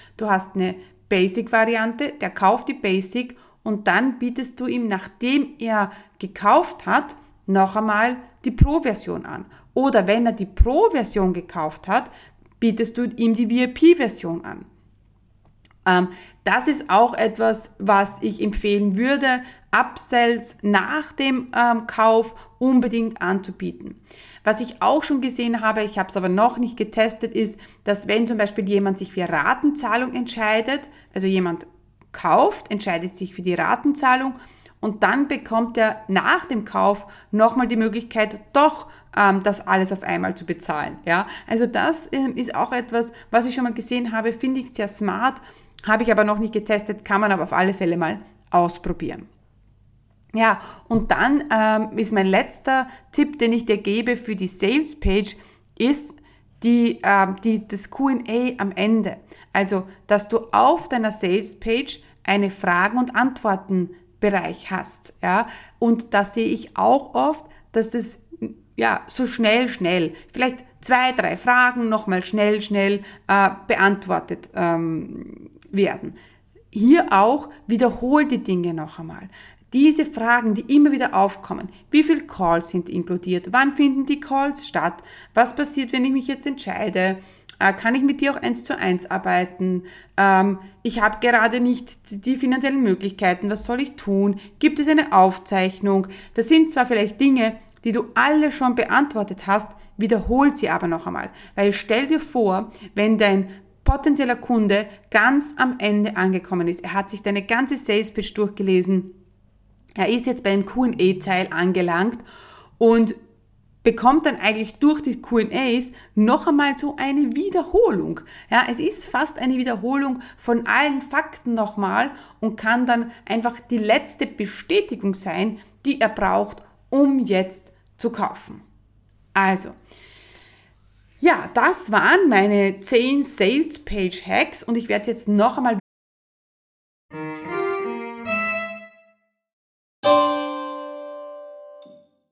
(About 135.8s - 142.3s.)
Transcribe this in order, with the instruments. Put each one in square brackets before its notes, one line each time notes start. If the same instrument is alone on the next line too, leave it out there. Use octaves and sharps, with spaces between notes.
[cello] D#3
F4 G4
A#3
G#3 E5
[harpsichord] D4 C5 D5 G5